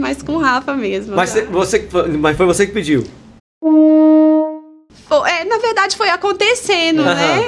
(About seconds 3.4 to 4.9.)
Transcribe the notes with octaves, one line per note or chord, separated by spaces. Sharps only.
D#4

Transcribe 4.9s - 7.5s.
É, na verdade, foi acontecendo, né,